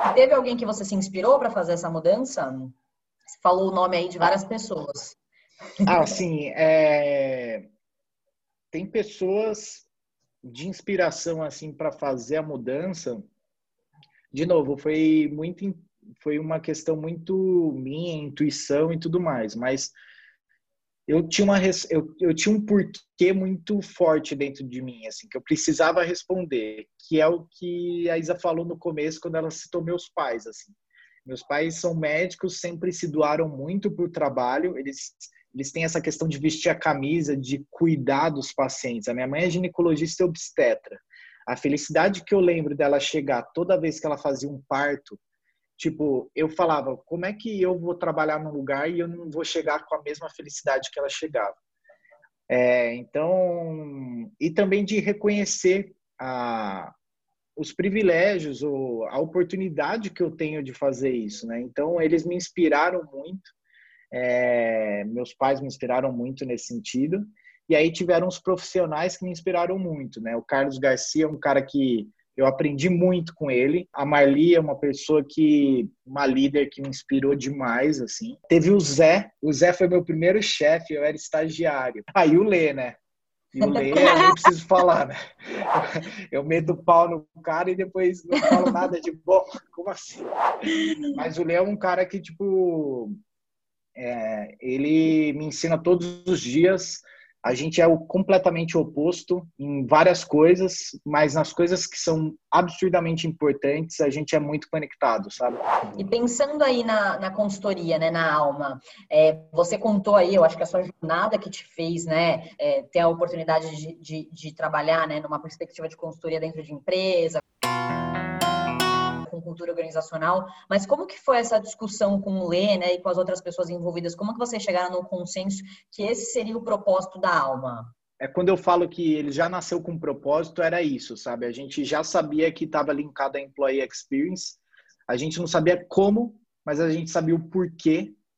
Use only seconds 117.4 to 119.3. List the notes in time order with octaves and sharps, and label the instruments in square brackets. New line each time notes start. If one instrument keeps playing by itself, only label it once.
[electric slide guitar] B2 [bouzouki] F4
[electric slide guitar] E2
F#3
[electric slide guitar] E2 [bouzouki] F4
[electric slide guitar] B2
[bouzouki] F#4
[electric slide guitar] E2